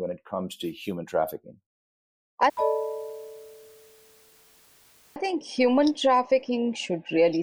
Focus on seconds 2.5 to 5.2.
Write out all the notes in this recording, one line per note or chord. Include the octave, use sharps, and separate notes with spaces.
A4 D5 D#5 A5 B5